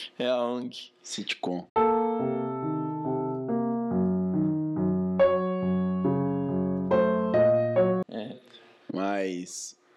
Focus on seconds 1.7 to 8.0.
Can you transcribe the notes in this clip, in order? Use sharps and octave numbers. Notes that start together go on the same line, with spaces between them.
A#3 A4
C3
D#3
C3
A#3
F#2
D#3
F#2
F#3 C#5
F#2
C#3
F#2
A3 C5
A#2 D#5
F#3 C#5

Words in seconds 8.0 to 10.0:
É. Mas.